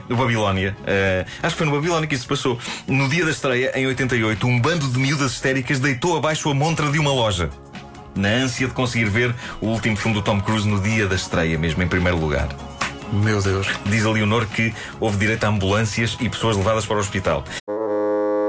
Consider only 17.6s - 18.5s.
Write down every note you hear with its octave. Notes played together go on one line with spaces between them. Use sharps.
G#2
A2
G#2